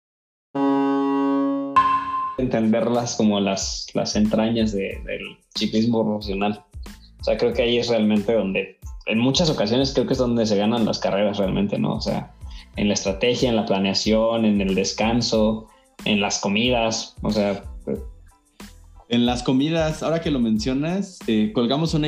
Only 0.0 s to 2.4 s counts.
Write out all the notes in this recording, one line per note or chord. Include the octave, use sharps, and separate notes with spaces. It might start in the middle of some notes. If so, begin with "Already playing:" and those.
C#3
C6